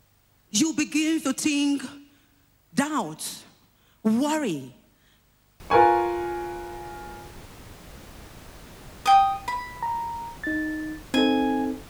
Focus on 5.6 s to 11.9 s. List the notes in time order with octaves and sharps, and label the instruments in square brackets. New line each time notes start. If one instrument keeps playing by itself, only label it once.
[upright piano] F4 A#4 B4 G#5 C#6
[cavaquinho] G5 D#6
B5
[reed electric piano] A#5
D#4 A6
[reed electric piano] C4 D#4 A4 [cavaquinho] G#5